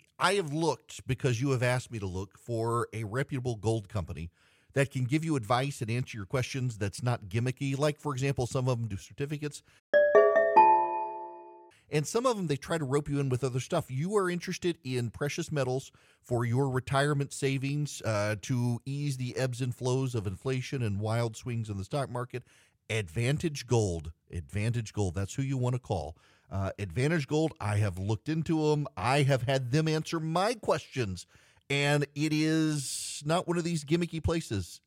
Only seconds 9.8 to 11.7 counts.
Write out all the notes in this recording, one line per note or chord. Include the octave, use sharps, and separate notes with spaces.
D5
G#4 C5 E5
E5
F4 A5